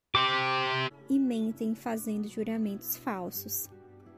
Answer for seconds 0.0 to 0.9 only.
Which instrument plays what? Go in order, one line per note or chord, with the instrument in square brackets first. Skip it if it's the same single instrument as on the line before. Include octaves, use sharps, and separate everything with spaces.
[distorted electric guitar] G4 C5 [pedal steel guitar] D6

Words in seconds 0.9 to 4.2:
e mentem fazendo juramentos falsos.